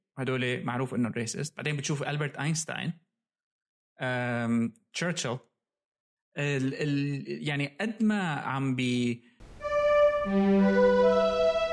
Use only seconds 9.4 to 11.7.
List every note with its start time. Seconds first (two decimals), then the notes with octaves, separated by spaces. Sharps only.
9.58 D5
10.24 G3
10.56 B4
11.01 E5